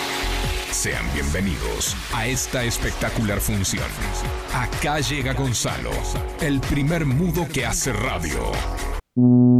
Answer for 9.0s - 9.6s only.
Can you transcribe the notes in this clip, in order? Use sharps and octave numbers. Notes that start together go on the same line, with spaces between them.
B2